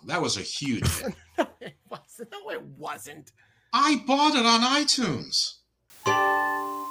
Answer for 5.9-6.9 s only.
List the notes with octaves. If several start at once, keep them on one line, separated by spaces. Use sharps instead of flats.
D4 G4 D5 A5 C6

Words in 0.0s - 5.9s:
That was a huge hit. no, it wasn't. No, it wasn't. I bought it on iTunes.